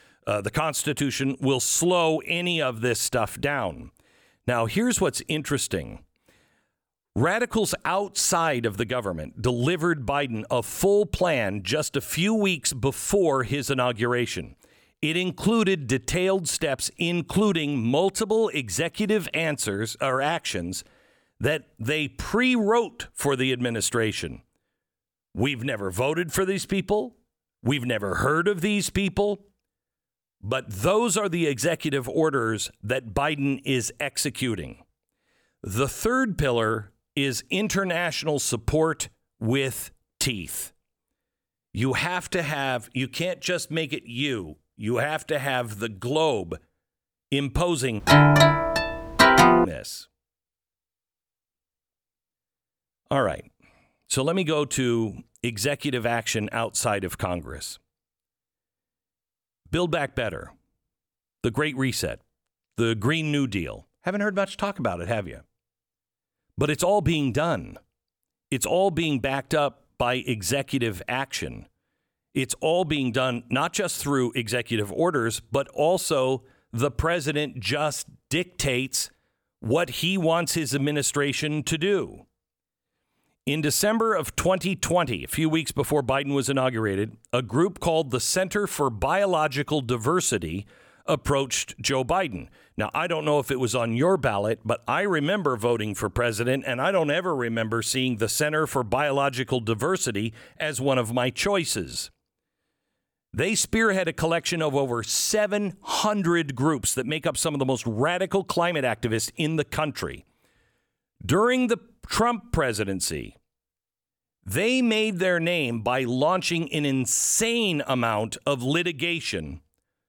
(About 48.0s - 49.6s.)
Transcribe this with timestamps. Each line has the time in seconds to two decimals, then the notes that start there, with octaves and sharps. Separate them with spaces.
48.07 D3 E4 A#4 G#5
48.36 E4 D5
48.76 A5
49.19 C4 E4 G4 A#4 B4
49.38 F3 B3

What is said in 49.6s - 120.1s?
this. All right. So let me go to executive action outside of Congress. Build Back Better, the Great Reset, the Green New Deal. Haven't heard much talk about it, have you? But it's all being done it's all being backed up by executive action. It's all being done not just through executive orders, but also the president just dictates what he wants his administration to do. In December of 2020, a few weeks before Biden was inaugurated, a group called the Center for Biological Diversity approached Joe Biden. Now, I don't know if it was on your ballot, but I remember voting for president, and I don't ever remember seeing the Center for Biological Diversity as one of my choices. They spearhead a collection of over 700 groups that make up some of the most radical climate activists in the country. During the Trump presidency, they made their name by launching an insane amount of litigation